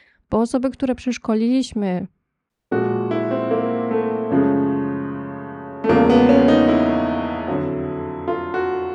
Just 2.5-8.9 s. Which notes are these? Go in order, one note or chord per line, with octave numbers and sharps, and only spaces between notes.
A#2 F3 G#3 F#4
E4
C4
A#3
A3
F#2 C#3 F3 G#3
A3
E2 C#3 F3 G#3 A#3
B3
C#4
D#4
E4
F2 D3 F#3
F4
F#4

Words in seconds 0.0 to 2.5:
bo osoby, które przeszkoliliśmy,